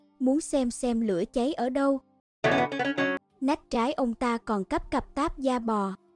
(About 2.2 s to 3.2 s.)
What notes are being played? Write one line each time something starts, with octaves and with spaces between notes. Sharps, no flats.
E2 B2 F#3 A3
C#4
B3
C#4
B3
C#4
B2 F#3 C#4